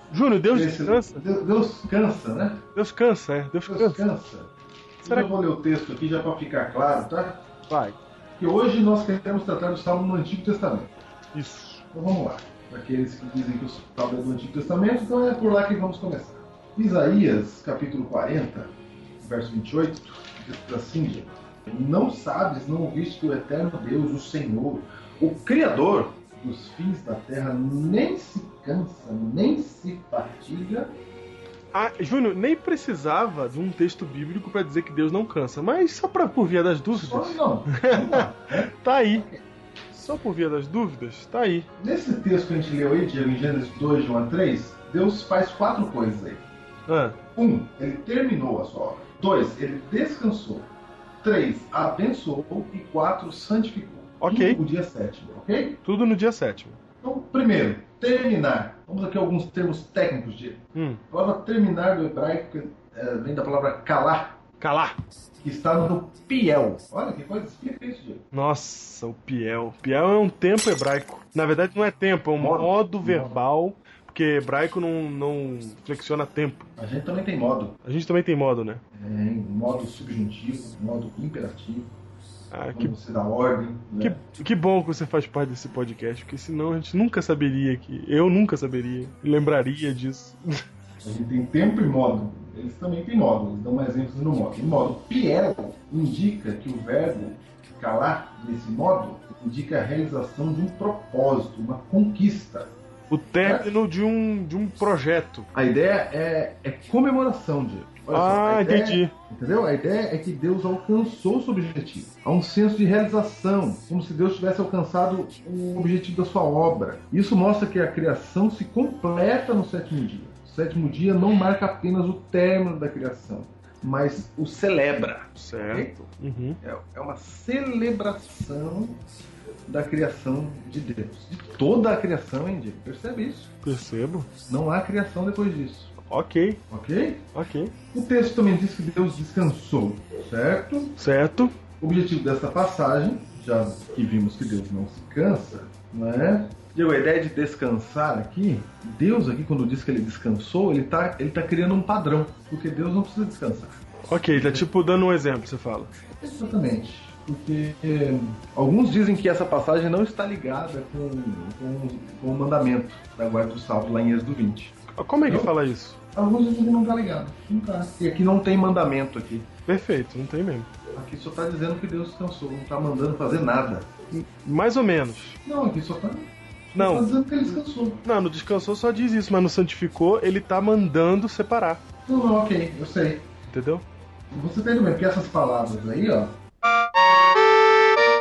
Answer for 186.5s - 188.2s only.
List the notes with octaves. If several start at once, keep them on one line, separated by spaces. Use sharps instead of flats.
F5 D6
C#5 A#5 C#6
G4 A4
A#4 D5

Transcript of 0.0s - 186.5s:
Júnior, Deus Esse- descansa? Deus, Deus cansa, né? Deus cansa, é. Deus Deus cansa. cansa. Será Eu vou ler o texto aqui já para ficar claro, tá? Vai. Que hoje nós queremos tratar do Salmo no Antigo Testamento. Isso. Então vamos lá. Para aqueles que dizem que o Salmo é do Antigo Testamento, então é por lá que vamos começar. Isaías, capítulo 40, verso 28, diz assim, Não sabes, não ouviste que o eterno Deus, o Senhor, o Criador dos fins da terra, nem se cansa, nem se fatiga. Ah, Júnior, nem precisava de um texto bíblico para dizer que Deus não cansa, mas só para por via das Só dúvidas, não. Vamos lá. tá aí. Só por via das dúvidas, tá aí. Nesse texto que a gente leu aí, Diego, em Gênesis 2, de 1 a 3, Deus faz quatro coisas aí. Ah, Um, ele terminou a sua obra. Dois, ele descansou. Três, abençoou. E quatro, santificou. Ok. Tudo O dia sétimo, ok? tudo no dia sétimo. Então, primeiro, terminar. Vamos aqui a alguns termos técnicos de. Hum, A palavra terminar do hebraico eh, vem da palavra calar, calar. Que está no piel. Olha que coisa, Diego. Nossa, o Piel. Piel é um tempo hebraico. Na verdade, não é tempo, é um Modo. modo verbal, porque hebraico não, não flexiona tempo. A gente também tem modo. A gente também tem modo, né? É, modo subjuntivo, modo imperativo, Ah, que, você dá ordem. né? que, que bom que você faz parte desse podcast, porque senão a gente nunca saberia que. Eu nunca saberia, lembraria disso. A gente tem tempo e modo. Eles também têm modo, eles dão mais ênfase no modo. O modo piero indica que o verbo calar, nesse modo, indica a realização de um propósito, uma conquista. O término de um, de um projeto. A ideia é, é comemoração, Diego. Olha só, Ah, a ideia- entendi. Entendeu? A ideia é que Deus alcançou o seu objetivo. Há um senso de realização, como se Deus tivesse alcançado o objetivo da sua obra. Isso mostra que a criação se completa no sétimo dia. O sétimo dia não marca apenas o término da criação, mas o celebra. Certo. Uhum. É, é uma celebração da criação de Deus. De toda a criação, hein, Diego? Percebe isso? Percebo. Não há criação depois disso. Ok, Ok? ok. O texto também diz que Deus descansou, certo? Certo. O objetivo dessa passagem, já que vimos que Deus não se cansa, não é? Diego, a ideia de descansar aqui, Deus aqui quando diz que ele descansou, ele está ele tá criando um padrão, porque Deus não precisa descansar. Ok, tá tipo dando um exemplo, você fala. Exatamente. Porque eh, alguns dizem que essa passagem não está ligada com, com, com o mandamento da guarda do sábado lá em Êxodo 20. Como é que Não? fala isso? Alguns dizem que não está ligado. Não tá. E aqui não tem mandamento aqui. Perfeito, não tem mesmo. Aqui só está dizendo que Deus descansou, não está mandando fazer nada. Mais ou menos. Não, aqui só está Não, dizendo que ele descansou. não, no descansou só diz isso, mas no santificou ele tá mandando separar. Não, não, ok, eu sei. Entendeu? Você tá entendendo que essas palavras aí, ó,